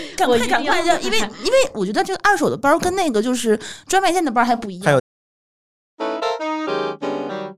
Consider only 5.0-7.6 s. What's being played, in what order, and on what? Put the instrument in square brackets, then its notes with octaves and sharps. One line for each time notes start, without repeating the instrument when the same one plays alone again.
[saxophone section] A3 C#4 D#4 E4 B4
A4 A#4 C5 E5 F5
D#4
D#3 F#3 G#3 C#4 G4
D3 G3 G#3 B3 C#4
D#3 F#3 G3